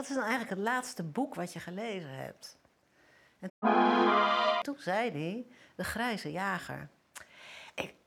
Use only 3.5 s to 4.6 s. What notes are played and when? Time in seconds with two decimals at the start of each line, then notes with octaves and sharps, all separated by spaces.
3.62 G#3 A3 B3 F4 G5 G#5
4.05 D#5 F5 B5 C6 D6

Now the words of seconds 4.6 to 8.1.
toen zei hij, De Grijze Jager. Ik,